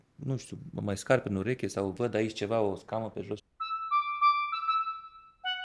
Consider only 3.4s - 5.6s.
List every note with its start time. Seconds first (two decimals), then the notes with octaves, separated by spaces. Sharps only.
3.60 E6
3.91 D6
4.21 D6
4.52 E6
4.68 E6
5.44 F#5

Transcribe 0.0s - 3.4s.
nu știu, mă mai scarp în ureche sau văd aici ceva, o scamă pe jos